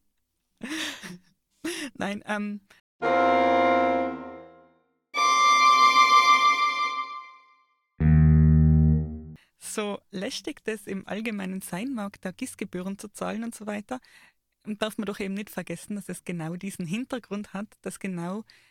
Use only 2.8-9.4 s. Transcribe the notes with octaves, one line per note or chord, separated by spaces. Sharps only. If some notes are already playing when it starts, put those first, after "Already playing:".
E2 C4 F4 A#4
C6 D6
D#2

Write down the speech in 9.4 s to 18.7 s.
so lästig das im Allgemeinen sein mag, da GIS-Gebühren zu zahlen und so weiter, darf man doch eben nicht vergessen, dass es genau diesen Hintergrund hat, dass genau